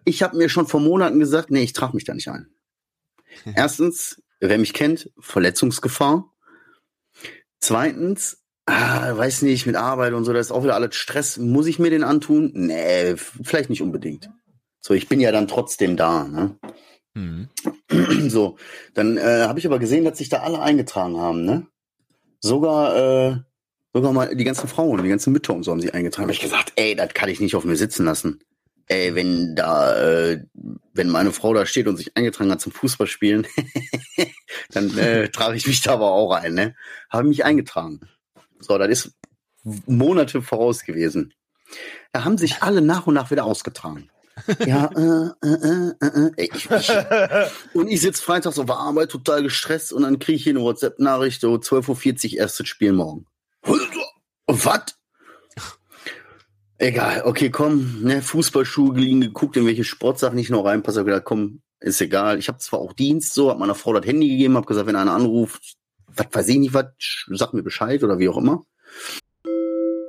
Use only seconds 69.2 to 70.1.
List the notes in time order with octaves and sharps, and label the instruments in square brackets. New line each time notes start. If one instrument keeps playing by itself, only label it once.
[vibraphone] E4 C5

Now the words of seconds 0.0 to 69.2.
Ich habe mir schon vor Monaten gesagt, nee, ich trage mich da nicht ein. Erstens, wer mich kennt, Verletzungsgefahr. Zweitens, ah, weiß nicht, mit Arbeit und so, das ist auch wieder alles Stress. Muss ich mir den antun? Nee, vielleicht nicht unbedingt. So, ich bin ja dann trotzdem da. Ne? Hm. So, dann äh, habe ich aber gesehen, dass sich da alle eingetragen haben, ne? Sogar, äh, sogar mal die ganzen Frauen, die ganzen Mütter und so haben sich eingetragen. Hab ich gesagt, ey, das kann ich nicht auf mir sitzen lassen. Ey, wenn da, äh, wenn meine Frau da steht und sich eingetragen hat zum Fußballspielen, dann äh, trage ich mich da aber auch ein, ne? Habe mich eingetragen. So, das ist Monate voraus gewesen. Da haben sich alle nach und nach wieder ausgetragen. Ja, äh, äh, äh, äh, ey, ich, ich, und ich sitze freitags auf der Arbeit total gestresst und dann kriege ich hier eine WhatsApp-Nachricht, so 12.40 Uhr erstes Spiel morgen. Was? Egal, okay, komm, ne, Fußballschuhe geliehen, geguckt, in welche Sportsachen ich noch reinpasse, hab gedacht, komm, ist egal. Ich habe zwar auch Dienst, so, hab meiner Frau das Handy gegeben, hab gesagt, wenn einer anruft, was weiß ich nicht, was, sag mir Bescheid oder wie auch immer.